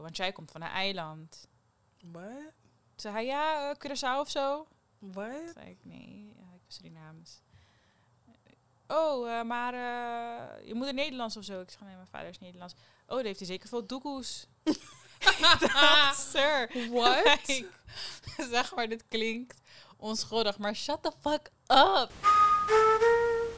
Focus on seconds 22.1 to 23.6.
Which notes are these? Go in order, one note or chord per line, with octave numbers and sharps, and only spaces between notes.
D#6
A4
A#4